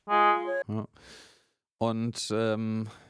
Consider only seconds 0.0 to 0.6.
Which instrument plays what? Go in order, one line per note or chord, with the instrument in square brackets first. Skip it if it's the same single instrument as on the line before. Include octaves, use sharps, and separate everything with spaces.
[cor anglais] G#3 [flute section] F4 F5
[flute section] C#5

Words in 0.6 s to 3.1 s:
ja. Und ähm,